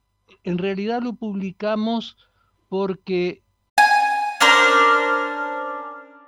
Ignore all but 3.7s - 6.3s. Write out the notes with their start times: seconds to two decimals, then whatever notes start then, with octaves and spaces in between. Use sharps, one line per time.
3.78 G#5
4.40 C#4 D4 A#4 C5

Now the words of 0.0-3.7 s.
en realidad lo publicamos porque